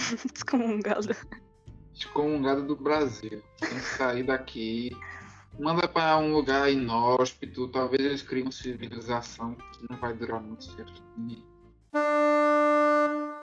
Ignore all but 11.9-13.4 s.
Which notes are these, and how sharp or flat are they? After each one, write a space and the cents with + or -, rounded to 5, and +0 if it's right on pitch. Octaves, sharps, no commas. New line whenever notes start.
D4 +20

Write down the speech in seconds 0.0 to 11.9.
Descomungado. Excomungado do Brasil. Tem que sair daqui. Manda para um lugar inóspito. Talvez eles criem uma civilização que não vai durar muito tempo.